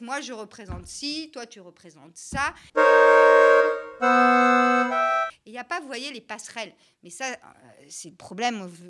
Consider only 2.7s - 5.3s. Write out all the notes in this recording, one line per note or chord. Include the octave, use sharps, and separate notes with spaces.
D#4 A#4 C5 C#5
B3 C5 F#5 E6
E5 G5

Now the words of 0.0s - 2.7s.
Moi, je représente ci, toi, tu représentes ça.